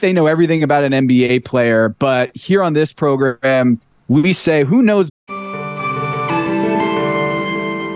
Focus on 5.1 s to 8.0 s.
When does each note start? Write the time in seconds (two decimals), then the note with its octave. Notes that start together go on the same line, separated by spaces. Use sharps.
5.29 G3 D6
5.53 D3
5.79 C3 D6
5.96 D3
6.13 D3
6.29 E3 A5
6.46 G3
6.63 A3
6.75 A3
6.80 G3 C6
6.96 D3
7.14 D3
7.30 E3
7.37 G3
7.44 E3
7.55 A3
7.80 G3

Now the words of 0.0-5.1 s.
they know everything about an NBA player. But here on this program, we say who knows